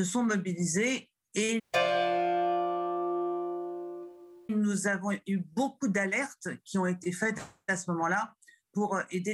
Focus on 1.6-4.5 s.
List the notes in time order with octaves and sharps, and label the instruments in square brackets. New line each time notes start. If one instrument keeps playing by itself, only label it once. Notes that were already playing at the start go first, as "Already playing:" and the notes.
[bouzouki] F3 D4 F4 F#5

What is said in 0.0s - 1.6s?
sont mobilisés et